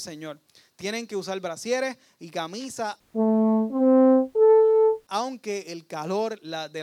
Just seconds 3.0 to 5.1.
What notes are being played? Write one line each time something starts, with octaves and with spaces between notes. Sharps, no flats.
A3
C4
A4